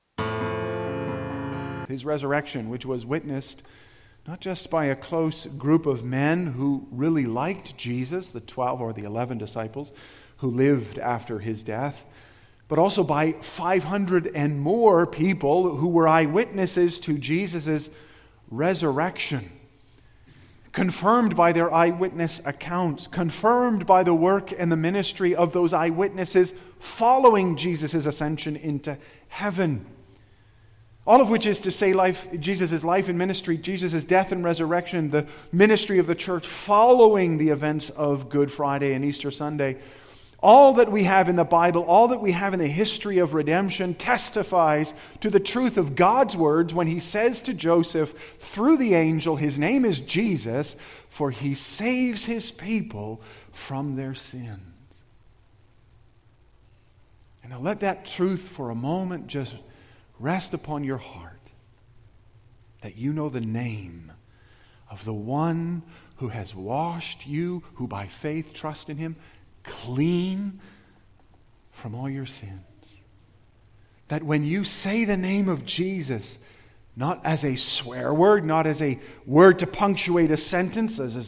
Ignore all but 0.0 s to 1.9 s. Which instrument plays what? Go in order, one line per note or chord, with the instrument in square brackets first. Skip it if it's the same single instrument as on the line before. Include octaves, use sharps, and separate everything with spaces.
[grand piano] F2 [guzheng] A2
[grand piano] F2
F3
C#3
F2
C#3
F3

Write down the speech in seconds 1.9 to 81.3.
His resurrection, which was witnessed not just by a close group of men who really liked Jesus, the 12 or the 11 disciples who lived after his death, but also by 500 and more people who were eyewitnesses to Jesus' resurrection confirmed by their eyewitness accounts, confirmed by the work and the ministry of those eyewitnesses following Jesus' ascension into heaven. All of which is to say, life, Jesus' life and ministry, Jesus' death and resurrection, the ministry of the church following the events of Good Friday and Easter Sunday all that we have in the Bible, all that we have in the history of redemption testifies to the truth of God's words when he says to Joseph through the angel, His name is Jesus, for he saves his people from their sins. And now let that truth for a moment just rest upon your heart that you know the name of the one who has washed you, who by faith trust in him, clean from all your sins. That when you say the name of Jesus, not as a swear word, not as a word to punctuate a sentence, as is